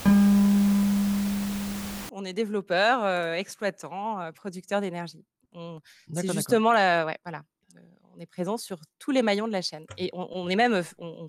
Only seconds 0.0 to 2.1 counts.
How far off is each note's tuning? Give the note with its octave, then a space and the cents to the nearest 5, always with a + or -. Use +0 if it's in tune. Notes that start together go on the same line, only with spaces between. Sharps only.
G3 +45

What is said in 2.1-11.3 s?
On est développeur, euh, exploitant, producteur d'énergie. C'est justement la, ouais, voilà. On est présent sur tous les maillons de la chaîne et on, est même, on,